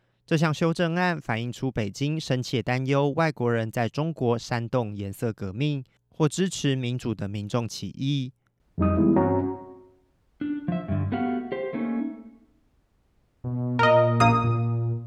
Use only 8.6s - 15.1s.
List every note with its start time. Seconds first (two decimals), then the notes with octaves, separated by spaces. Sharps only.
8.78 F2 G3 D#4 D#6
8.97 E3 G3 G#3 B3 E4
9.16 G2 C4 C#4 F#4 C#5 A#5
10.41 D4
10.68 F3 E5
10.88 G2 D3
11.12 A3 B3 F#4 G4 F5 F#5
11.52 G4 C5
11.73 A3 A#3 C#4 D#4
13.44 B2
13.79 A#2 A#4 D#5
14.20 A#1 A#3 D#6
14.44 A#2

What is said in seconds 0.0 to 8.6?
这项修正案反映出北京深切担忧外国人在中国煽动颜色革命。或支持民主的民众起义，